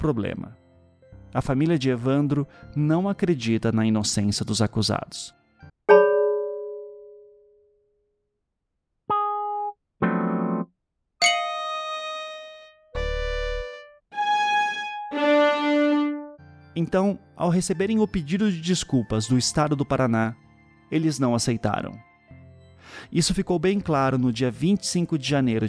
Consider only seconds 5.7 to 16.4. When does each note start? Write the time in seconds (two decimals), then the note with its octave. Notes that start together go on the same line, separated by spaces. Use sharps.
5.89 G#4 C#5 D5 A5 B5
9.10 G#4
10.02 F3 F#3 A3 B3 C4 D4
11.22 D#5 F5 D#6 C#7 F#7
12.95 D1 B4 D5
14.15 G#5
15.15 D4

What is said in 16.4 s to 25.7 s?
Então, ao receberem o pedido de desculpas do Estado do Paraná, eles não aceitaram. Isso ficou bem claro no dia 25 de janeiro